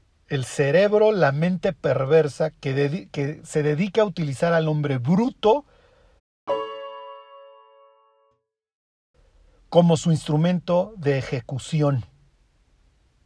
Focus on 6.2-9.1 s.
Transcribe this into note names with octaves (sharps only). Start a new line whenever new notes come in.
A4 C#5 B5 C#6